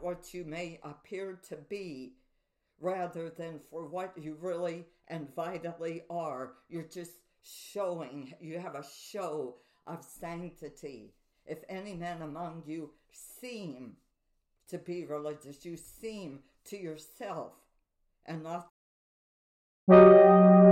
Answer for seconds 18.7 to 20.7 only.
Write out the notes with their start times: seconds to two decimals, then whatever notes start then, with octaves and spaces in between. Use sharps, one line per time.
19.88 F#3 G4 D#5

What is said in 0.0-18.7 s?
what you may appear to be rather than for what you really and vitally are. You're just showing, you have a show of sanctity. If any man among you seem to be religious, you seem to yourself and not